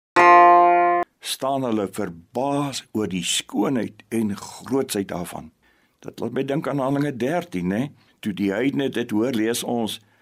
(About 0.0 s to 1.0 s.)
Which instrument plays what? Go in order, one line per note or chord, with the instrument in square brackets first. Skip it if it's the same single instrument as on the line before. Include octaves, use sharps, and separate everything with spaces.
[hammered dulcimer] F3 C6